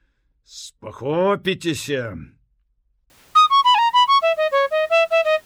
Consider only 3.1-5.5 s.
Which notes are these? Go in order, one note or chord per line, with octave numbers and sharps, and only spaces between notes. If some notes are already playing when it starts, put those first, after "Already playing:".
D#6
C#6
B5
G#5
A#5
B5
C#6
E5
D#5
C#5
D#5
E5
E5
D#5